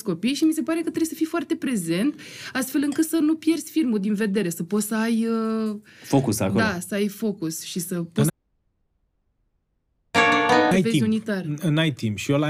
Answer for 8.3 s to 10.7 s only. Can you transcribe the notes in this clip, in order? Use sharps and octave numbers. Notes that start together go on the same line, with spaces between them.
A#3 D4 A4 C#5
D4
B3 D#4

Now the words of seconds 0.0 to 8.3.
copii și mi se pare că trebuie să fii foarte prezent, astfel încât să nu pierzi filmul din vedere, să poți să ai... uh, Focus acolo. Da, să ai focus și să Dar poți să